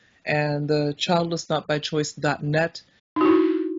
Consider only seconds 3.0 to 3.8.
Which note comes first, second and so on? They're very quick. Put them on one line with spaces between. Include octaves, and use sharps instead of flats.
D#4 F#4 E4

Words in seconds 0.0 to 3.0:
and the childlessnotbychoice.net